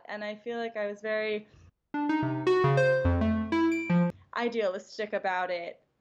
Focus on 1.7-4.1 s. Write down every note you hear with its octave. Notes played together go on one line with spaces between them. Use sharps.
D4
D#4
C3
F#4
C#3
C5
F2
A3
E4
D7
F3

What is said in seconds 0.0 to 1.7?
And i feel like i was very